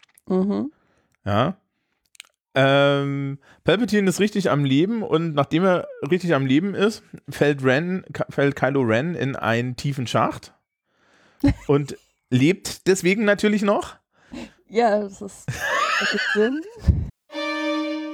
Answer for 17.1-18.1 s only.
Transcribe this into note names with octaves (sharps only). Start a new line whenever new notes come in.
D#4 D5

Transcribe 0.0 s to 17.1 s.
Mhm. Ja. Ähm, Palpatine ist richtig am Leben und nachdem er richtig am Leben ist, fällt Ren, fällt Kylo Ren in einen tiefen Schacht und lebt deswegen natürlich noch. Ja, das ist Sinn.